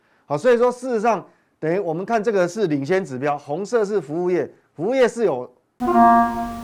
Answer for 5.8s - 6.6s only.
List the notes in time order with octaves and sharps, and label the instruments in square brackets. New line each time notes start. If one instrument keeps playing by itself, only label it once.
[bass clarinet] B3
F4
A#3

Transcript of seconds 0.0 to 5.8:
好，所以说事实上等于我们看这个是领先指标，红色是服务业，服务业是有